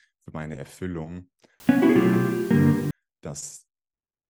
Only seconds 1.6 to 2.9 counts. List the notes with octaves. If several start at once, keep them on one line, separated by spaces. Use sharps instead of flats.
B3 C#4
E4 F#4
G#4
B2 F#3 A3 F4 G4
G2 D3 G3 A#3